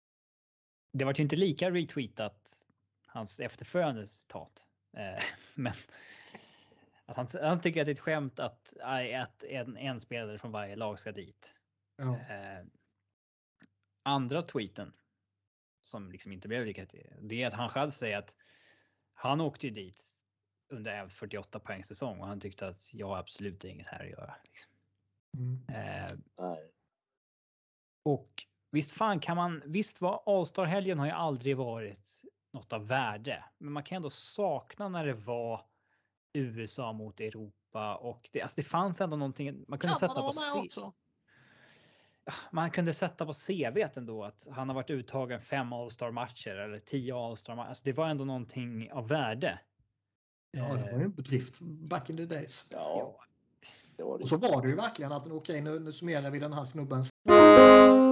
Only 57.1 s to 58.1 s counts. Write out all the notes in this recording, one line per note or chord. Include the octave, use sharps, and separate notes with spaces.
G#3 F4
D#4
C4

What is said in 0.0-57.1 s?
det var ju inte lika retweetat hans efterföljande citat. Eh, men att han, han tycker att det är ett skämt att, att en, en spelare från varje lag ska dit. Ja. Eh, andra tweeten som liksom inte blev lika det är att han själv säger att han åkte ju dit under Ävs 48 poäng säsong och han tyckte att jag har absolut inget här att göra. Liksom. Mm. Eh, och visst fan kan man, visst var All-star-helgen har ju aldrig varit något av värde, men man kan ändå sakna när det var USA mot Europa och det, alltså det fanns ändå någonting man kunde sätta Kanada på var med C- också. man kunde sätta på CV ändå att han har varit uttagen fem All-star matcher eller tio All-star matcher. Alltså det var ändå någonting av värde. Ja, det var ju en bedrift back in the days. Ja, det var det. Och så var det ju verkligen att okej, nu, nu summerar vi den här snubbens